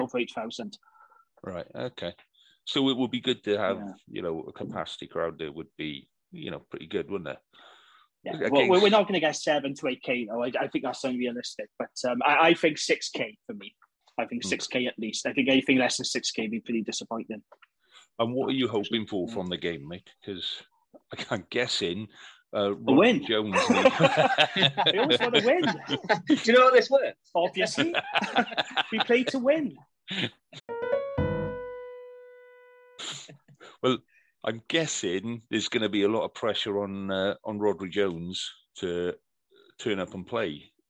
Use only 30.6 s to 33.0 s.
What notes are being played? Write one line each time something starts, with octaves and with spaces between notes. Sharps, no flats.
A#4
B4
C#5
G#1 G2 E3 B4